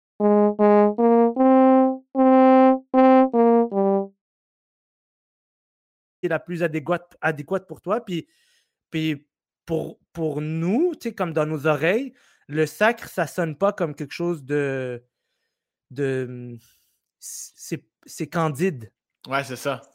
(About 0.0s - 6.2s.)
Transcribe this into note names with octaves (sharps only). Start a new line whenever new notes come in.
G#3
G#3
A#3
C4
C4
C4
A#3
G3